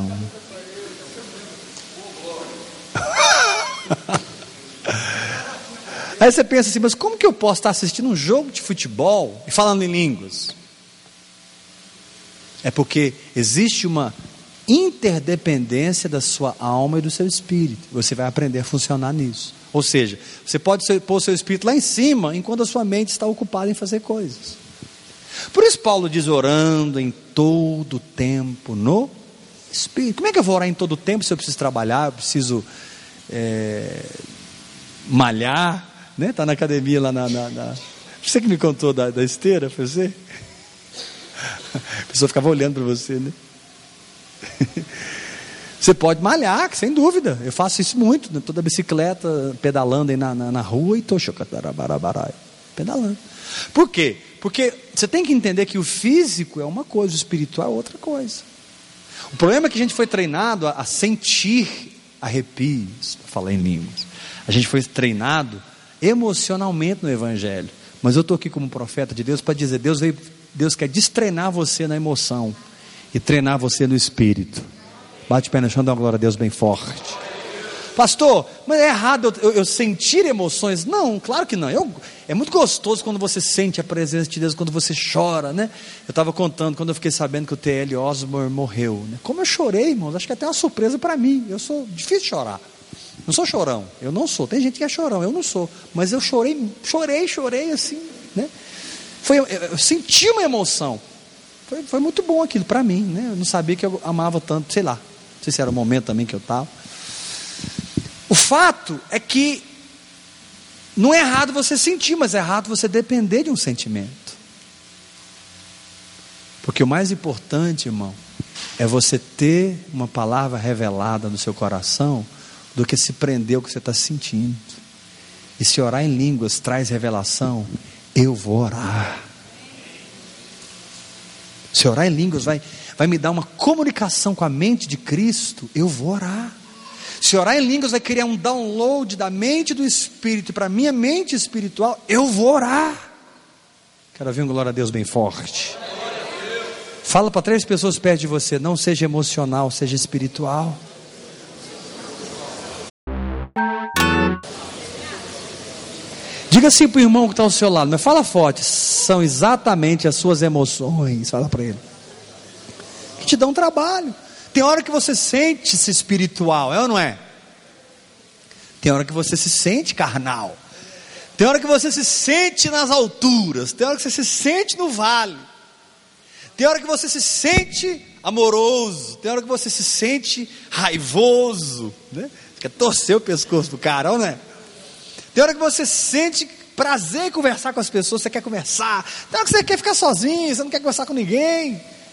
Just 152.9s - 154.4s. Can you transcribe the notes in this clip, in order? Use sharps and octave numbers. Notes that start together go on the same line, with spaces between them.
C2
A3 G5 A#5 G6
E2 F#3 B3 A4 C#6 F#6 F7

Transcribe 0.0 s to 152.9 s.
Né? Aí você pensa assim, mas como que eu posso estar assistindo um jogo de futebol e falando em línguas? É porque existe uma interdependência da sua alma e do seu espírito. Você vai aprender a funcionar nisso. Ou seja, você pode pôr seu espírito lá em cima, enquanto a sua mente está ocupada em fazer coisas. Por isso Paulo diz orando em todo tempo no espírito. Como é que eu vou orar em todo tempo se eu preciso trabalhar, eu preciso é, malhar, né? Tá na academia lá na, na, na... Você que me contou da, da esteira, foi você? A pessoa ficava olhando para você, né? Você pode malhar, sem dúvida. Eu faço isso muito, né? toda bicicleta, pedalando aí na, na, na rua e tô pedalando. Por quê? Porque você tem que entender que o físico é uma coisa, o espiritual é outra coisa. O problema é que a gente foi treinado a, a sentir arrepios, para falar em línguas. A gente foi treinado emocionalmente no Evangelho. Mas eu estou aqui como profeta de Deus para dizer: Deus, veio, Deus quer destreinar você na emoção e treinar você no espírito. Bate o pé no chão, dá uma glória a Deus bem forte. Pastor, mas é errado eu, eu, sentir emoções? Não, claro que não. Eu, é muito gostoso quando você sente a presença de Deus, quando você chora, né? Eu estava contando quando eu fiquei sabendo que o T.L. Osborne morreu. Né? Como eu chorei, irmãos, acho que é até uma surpresa para mim. Eu sou difícil chorar. Não sou chorão, eu não sou. Tem gente que é chorão, eu não sou. Mas eu chorei, chorei, chorei assim, né? Foi, eu, senti uma emoção. Foi, foi muito bom aquilo para mim, né? Eu não sabia que eu amava tanto, sei lá. Não sei se era o momento também que eu estava. O fato é que não é errado você sentir, mas é errado você depender de um sentimento. Porque o mais importante, irmão, é você ter uma palavra revelada no seu coração do que se prender ao que você está sentindo. E se orar em línguas traz revelação, eu vou orar. Se orar em línguas vai, vai me dar uma comunicação com a mente de Cristo, eu vou orar. Se orar em línguas vai criar um download da mente do Espírito para minha mente espiritual, eu vou orar. Quero ouvir um glória a Deus bem forte. Fala para três pessoas perto de você, não seja emocional, seja espiritual.